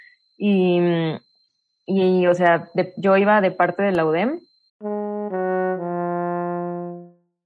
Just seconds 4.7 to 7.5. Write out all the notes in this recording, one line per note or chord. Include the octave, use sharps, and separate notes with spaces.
G#3
F#3
F3